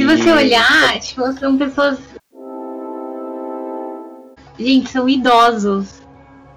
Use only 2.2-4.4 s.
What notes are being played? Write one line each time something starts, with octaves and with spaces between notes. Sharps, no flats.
B3 C4 D#4 E4 G4 A4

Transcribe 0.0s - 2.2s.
você olhar, tipo, são pessoas.